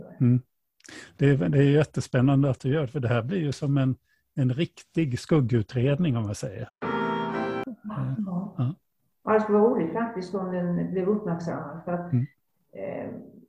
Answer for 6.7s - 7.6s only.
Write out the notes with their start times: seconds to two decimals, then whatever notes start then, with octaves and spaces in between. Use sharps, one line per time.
6.82 E2 C3 E3 A3 A#4
7.32 A#2 G3 C4 E4 G5